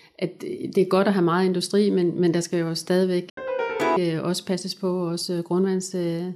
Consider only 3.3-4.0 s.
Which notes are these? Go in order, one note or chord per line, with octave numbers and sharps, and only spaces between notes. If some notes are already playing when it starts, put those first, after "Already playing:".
C5
B4
A#4
A4
B3 E4 F#4 G#4